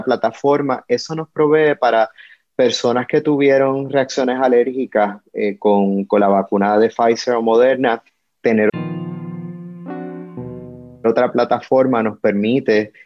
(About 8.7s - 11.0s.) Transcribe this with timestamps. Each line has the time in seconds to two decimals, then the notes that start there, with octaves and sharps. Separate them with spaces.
8.74 A#2 D#3 F3 B3
9.86 C4 D4 F#4
10.37 D#2 B2